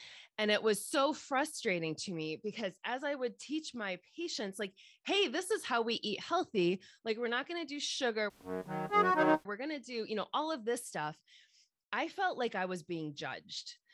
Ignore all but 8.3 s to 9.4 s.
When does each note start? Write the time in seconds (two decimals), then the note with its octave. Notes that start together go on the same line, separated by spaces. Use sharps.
8.41 F#2
8.66 D#3 F#3
8.90 F#2 G#4
9.03 F#4
9.14 F#3 D#4
9.18 D#3
9.27 D#4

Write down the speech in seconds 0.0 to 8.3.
and it was so frustrating to me because as I would teach my patients, like, hey, this is how we eat healthy. Like, we're not going to do sugar.